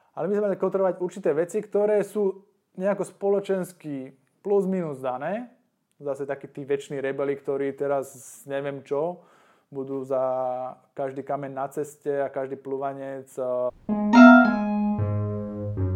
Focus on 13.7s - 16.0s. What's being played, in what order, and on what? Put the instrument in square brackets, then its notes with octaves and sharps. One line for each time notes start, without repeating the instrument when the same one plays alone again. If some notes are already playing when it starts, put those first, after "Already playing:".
[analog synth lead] G#3
[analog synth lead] B3 [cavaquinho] E5 F5 A#5
[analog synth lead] G#3 [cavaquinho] G#5
[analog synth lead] G#2
F#2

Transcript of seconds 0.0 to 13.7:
ale my sme mali kontrolovať určité veci, ktoré sú nejako spoločensky plus minus dané. Zase takí tí väčší rebeli, ktorí teraz neviem čo, budú za každý kameň na ceste a každý plúvanec